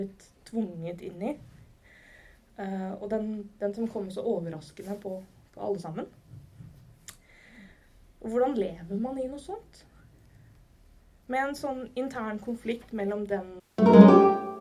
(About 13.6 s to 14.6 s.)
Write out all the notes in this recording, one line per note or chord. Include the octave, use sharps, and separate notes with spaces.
A3
A#4
G#3
C#4
G4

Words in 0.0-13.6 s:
blitt tvunget inn i. Uh, og den, den som kommer så overraskende på, på, alle sammen. Hvordan lever man i noe sånt? Med en sånn intern konflikt mellom den